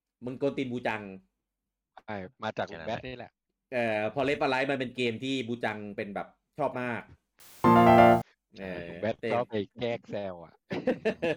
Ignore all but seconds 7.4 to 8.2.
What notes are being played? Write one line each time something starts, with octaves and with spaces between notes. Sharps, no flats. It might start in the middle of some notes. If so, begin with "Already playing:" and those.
A#2 F3 A5 C6
F5 A5
E5 G5
D5 F5